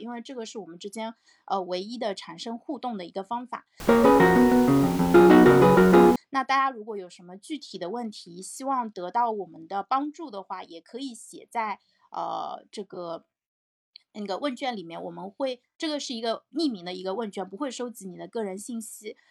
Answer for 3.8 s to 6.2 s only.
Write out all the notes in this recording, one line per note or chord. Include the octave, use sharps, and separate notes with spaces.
A#3 A#4 C#5
C#4 G#4 B4
F3 F#4 A#4
B3
B3
C#3
F2
F2
F#3 F4 G#4
B3 D#4 F#4
C#3 F#4 A#4
F#3 G#4 B4
F#3 F#4 A#4
B3 F4 G#4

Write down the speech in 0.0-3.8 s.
因为这个是我们之间呃唯一的产生互动的一个方法。